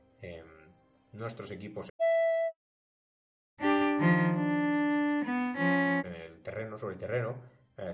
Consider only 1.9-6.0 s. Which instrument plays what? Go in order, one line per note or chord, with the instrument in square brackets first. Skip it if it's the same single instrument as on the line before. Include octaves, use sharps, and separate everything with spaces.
[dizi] E5
[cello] D4 G4
D#3 F3
D4
B3
F3 C#4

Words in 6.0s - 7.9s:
en el terreno, sobre el terreno, eh,